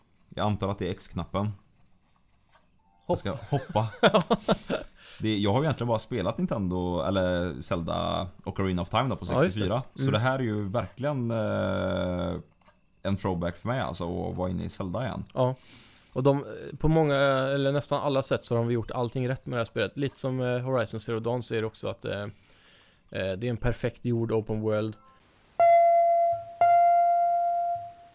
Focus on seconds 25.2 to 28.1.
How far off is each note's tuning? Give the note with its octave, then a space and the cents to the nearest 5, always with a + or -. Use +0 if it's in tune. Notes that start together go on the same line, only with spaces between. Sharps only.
F5 -40
F5 -15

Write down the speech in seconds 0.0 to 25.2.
Jag antar att det är X-knappen. Jag ska hoppa. det, jag har ju egentligen bara spelat Nintendo, eller Zelda Ocarina of Time då på Ja, just 64. det. Så Mm. det här är ju verkligen eh, en throwback för mig alltså, att vara inne i Zelda igen. Ja. Och de, på många, eller nästan alla sätt så har de gjort allting rätt med det här spelet. Lite som eh, Horizon Zero Dawn så är det också att eh, eh, det är en perfekt gjord open world.